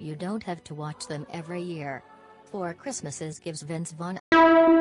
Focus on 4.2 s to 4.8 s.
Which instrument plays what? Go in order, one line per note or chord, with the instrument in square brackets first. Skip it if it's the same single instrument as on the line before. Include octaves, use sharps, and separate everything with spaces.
[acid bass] E4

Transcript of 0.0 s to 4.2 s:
you don't have to watch them every year. Four Christmases gives Vince Vaughn